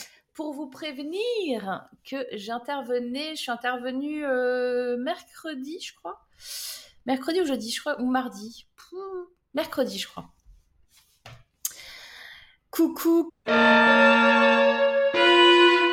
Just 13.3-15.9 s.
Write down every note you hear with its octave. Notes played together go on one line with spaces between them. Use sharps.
A#3 D5 D#5 A5
C#5
F4 B4